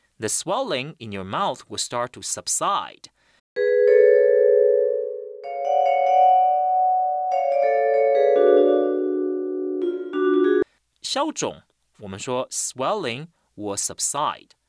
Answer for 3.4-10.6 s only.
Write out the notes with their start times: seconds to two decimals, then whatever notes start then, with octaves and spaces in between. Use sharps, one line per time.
3.56 G#4 B4
3.87 A4 C#5
5.44 C#5 F5
5.65 D5 F#5
5.81 F#5
5.85 C#5 F5
6.07 D5 F#5
7.32 C#5 F5
7.52 D5
7.62 A4 C#5
7.94 A4 C#5
8.15 G#4 B4
8.36 D4 F#4
8.57 D4 F#4
9.82 F4
10.13 D4 F#4
10.34 F#4
10.44 F4 G#4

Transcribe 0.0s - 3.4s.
，the swelling in your mouth will start to subside。